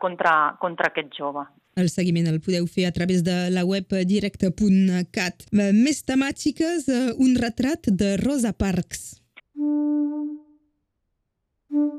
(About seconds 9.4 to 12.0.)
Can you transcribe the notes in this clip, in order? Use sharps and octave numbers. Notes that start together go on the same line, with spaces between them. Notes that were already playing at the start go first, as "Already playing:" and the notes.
D4
D4